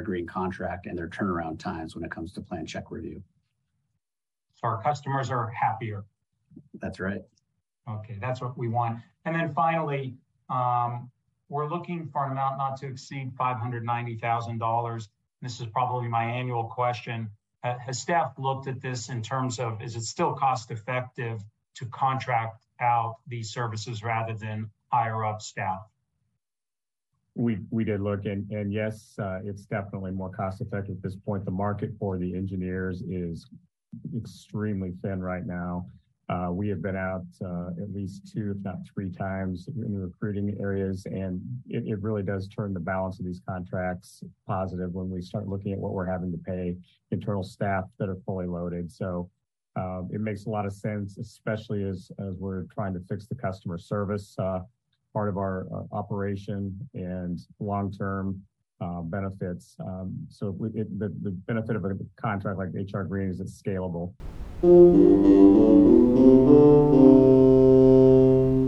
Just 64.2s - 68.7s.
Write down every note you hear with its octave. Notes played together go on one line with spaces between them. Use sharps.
F3
G2
G2
A2
B2
C3
D3
C3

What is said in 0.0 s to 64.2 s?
Green contract and their turnaround times when it comes to plan check review. So our customers are happier. That's right. Okay, that's what we want. And then finally, um, we're looking for an amount not to exceed $590,000. This is probably my annual question. Uh, has staff looked at this in terms of is it still cost effective to contract out these services rather than hire up staff? We we did look and and yes, uh, it's definitely more cost effective at this point. The market for the engineers is extremely thin right now. Uh, we have been out uh, at least two, if not three times in the recruiting areas, and it, it, really does turn the balance of these contracts positive when we start looking at what we're having to pay internal staff that are fully loaded. So uh, it makes a lot of sense, especially as as we're trying to fix the customer service uh, part of our uh, operation and long term. Uh, benefits. Um, so the, benefit of a contract like HR Green is it's scalable.